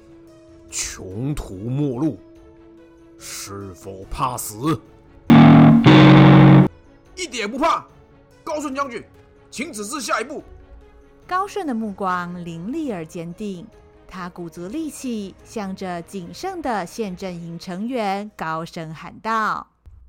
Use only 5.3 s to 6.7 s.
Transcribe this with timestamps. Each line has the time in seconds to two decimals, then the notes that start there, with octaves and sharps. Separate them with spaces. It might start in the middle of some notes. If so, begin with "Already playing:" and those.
Already playing: D#3 A#3 C#4
5.86 C#3 F#3 D#4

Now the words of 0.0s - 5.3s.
穷途末路。是否怕死？